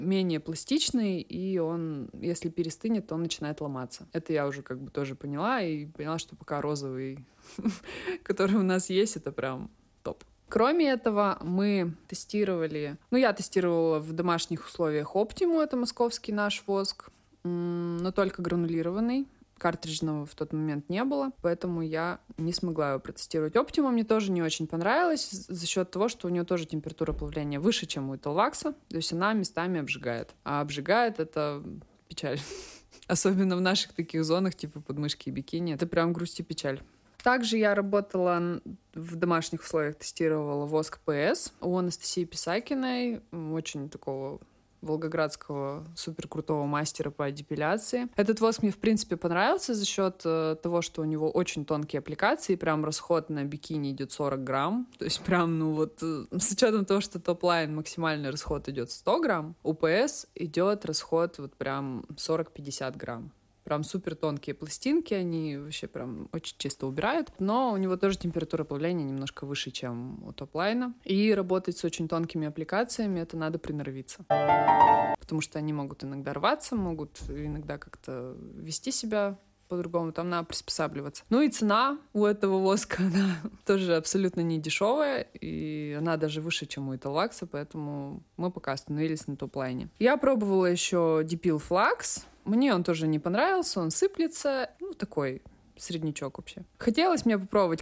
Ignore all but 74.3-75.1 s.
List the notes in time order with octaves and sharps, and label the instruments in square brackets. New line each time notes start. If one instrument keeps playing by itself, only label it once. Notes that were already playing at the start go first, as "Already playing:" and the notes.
Already playing: [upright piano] D3 D5 E5 G5
F5 A5
G5 A#5
A#5
F5 A5